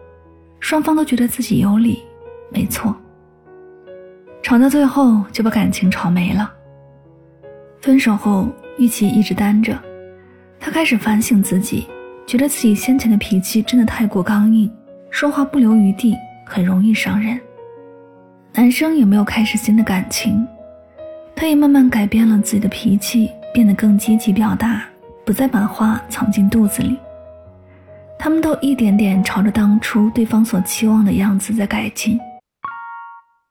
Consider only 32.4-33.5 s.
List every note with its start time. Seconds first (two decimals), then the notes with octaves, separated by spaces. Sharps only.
32.65 C#6
32.68 F6
32.71 A#5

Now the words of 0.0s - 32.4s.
双方都觉得自己有理，没错。吵到最后就把感情吵没了。分手后，玉琪一直单着，她开始反省自己，觉得自己先前的脾气真的太过刚硬，说话不留余地，很容易伤人。男生也没有开始新的感情。他也慢慢改变了自己的脾气，变得更积极表达，不再把话藏进肚子里。他们都一点点朝着当初对方所期望的样子在改进，